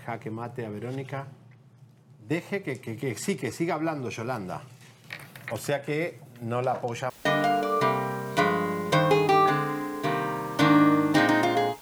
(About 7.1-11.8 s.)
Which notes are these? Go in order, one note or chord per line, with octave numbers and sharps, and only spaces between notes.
D3 G3 A#3 D#5
F5
D5
C3 G3 A#3
G2 F3 G#3
G2 D#3 C5
G#4
G4
D3 G#3 C4
C3 D#3 G3 A#3
G#2 D#3 A#3 D4
A#2 G#3 C4 D#4
D#4
F4
G#4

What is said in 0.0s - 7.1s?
jaque mate a Verónica? Deje que, que- que sí, que siga hablando Yolanda. O sea que no la apoya